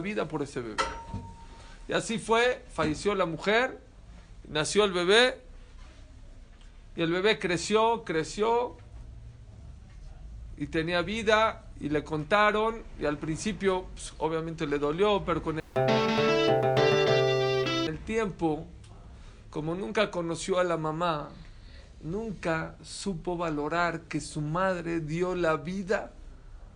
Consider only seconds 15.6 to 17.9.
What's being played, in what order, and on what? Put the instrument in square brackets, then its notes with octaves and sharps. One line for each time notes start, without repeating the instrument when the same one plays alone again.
[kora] C3
[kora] D3 [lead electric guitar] A3
[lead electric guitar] A3
[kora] D3
[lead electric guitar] E4
[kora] C3
C3
[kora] D3 [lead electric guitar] G4
[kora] D3
[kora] C3 [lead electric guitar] G4
[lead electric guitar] E4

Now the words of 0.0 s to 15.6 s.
vida por ese bebé. Y así fue, falleció la mujer, nació el bebé, y el bebé creció, creció, y tenía vida, y le contaron, y al principio pues, obviamente le dolió, pero con